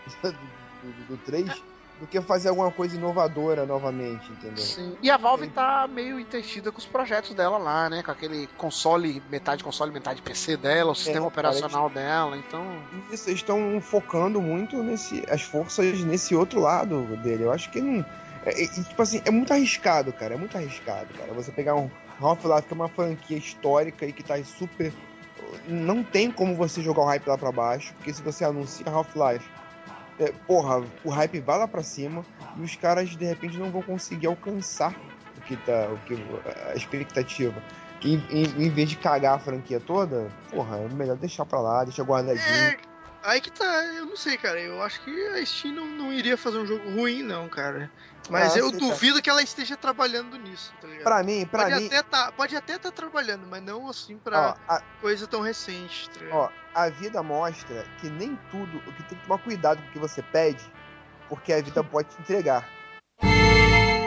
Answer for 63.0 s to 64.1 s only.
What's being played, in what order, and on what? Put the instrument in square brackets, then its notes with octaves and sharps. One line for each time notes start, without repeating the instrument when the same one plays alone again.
[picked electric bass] A1 G2 [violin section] A#3 A4 C7